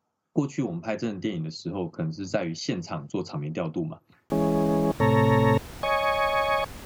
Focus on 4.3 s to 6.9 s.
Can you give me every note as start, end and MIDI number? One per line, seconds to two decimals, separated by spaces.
4.32 4.91 52
4.32 4.91 56
4.32 4.91 61
5.00 5.57 45
5.00 5.57 48
5.00 5.57 69
5.00 5.57 73
5.00 5.57 82
5.83 6.64 73
5.83 6.64 75
5.83 6.64 80
5.83 6.64 85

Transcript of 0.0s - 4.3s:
过去我们拍真人电影的时候，可能是在于现场做场面调度嘛。